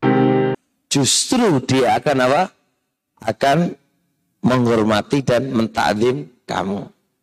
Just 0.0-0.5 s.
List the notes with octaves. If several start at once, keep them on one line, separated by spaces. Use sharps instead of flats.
C3 D#3 G#3 C4 G4